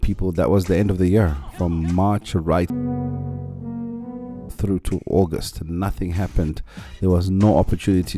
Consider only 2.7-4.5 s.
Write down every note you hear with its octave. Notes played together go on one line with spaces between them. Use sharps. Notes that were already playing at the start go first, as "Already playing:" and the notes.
Already playing: F#1 F#2 C#3 B3
A#3
G#1 F#2 C#3 B3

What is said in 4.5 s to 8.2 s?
through to August, nothing happened. There was no opportunity